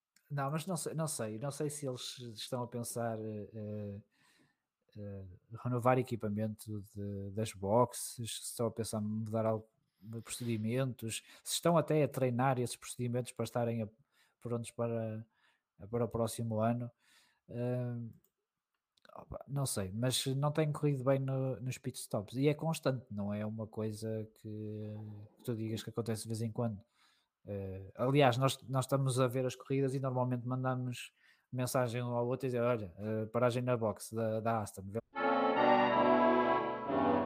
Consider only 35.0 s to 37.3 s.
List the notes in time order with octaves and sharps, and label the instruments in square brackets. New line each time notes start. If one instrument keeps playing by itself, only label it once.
[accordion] F2 A#2 C#4 A4
B2 D3 G3 D4 A#5
D2 B2 E4
E2 G2 C#3